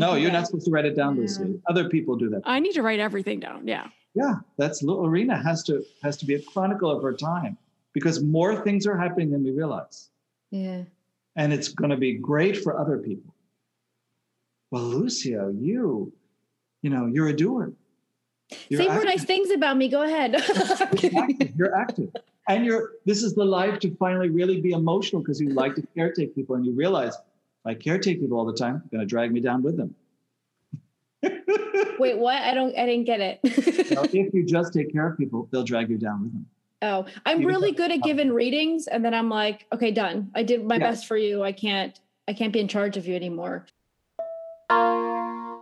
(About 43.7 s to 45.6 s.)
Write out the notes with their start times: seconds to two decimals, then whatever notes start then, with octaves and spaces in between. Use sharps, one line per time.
44.19 E5
44.70 A#3 F4 A#5 C6 C#6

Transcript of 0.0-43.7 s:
No, you're that. not supposed to write it down, Yeah. Lucy. Other people do that. I need to write everything down. Yeah. Yeah, that's Lorena has to has to be a chronicle of her time because more things are happening than we realize, Yeah. and it's going to be great for other people. Well, Lucio, you, you know, you're a doer. You're Say more nice things about me. Go ahead. You're active. You're active. and you're this is the life to finally really be emotional because you like to caretake people and you realize if I caretake people all the time, they're gonna drag me down with them. Wait, what? I don't. I didn't get it. If you just take care of people, they'll drag you down with them. Oh, I'm really good at giving readings, and then I'm like, okay, done. I did my Yeah. best for you. I can't. I can't be in charge of you anymore.